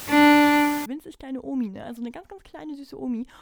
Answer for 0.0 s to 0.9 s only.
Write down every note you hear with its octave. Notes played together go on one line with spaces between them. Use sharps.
D4